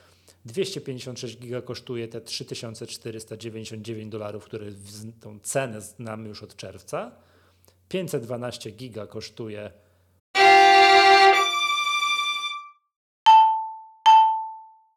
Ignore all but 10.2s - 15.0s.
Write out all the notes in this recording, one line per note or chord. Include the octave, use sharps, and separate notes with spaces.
F4 G4
D6
A5
A5